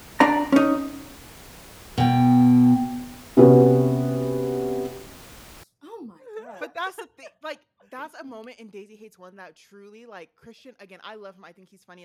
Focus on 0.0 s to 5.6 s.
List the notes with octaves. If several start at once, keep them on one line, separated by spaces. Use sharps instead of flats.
D4 D5 A#5
C#4 D#4
B2 G5
C3 B3 C#4 F#4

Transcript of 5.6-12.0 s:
Oh my god. But that's the thing. Like, that's a moment in Daisy Haites One that truly, like, Christian, again, I love him. I think he's funny.